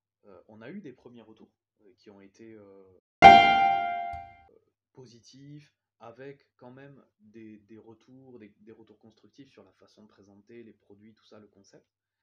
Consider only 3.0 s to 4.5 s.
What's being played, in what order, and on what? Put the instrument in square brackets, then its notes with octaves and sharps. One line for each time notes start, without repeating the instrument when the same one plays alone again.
[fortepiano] F5 G5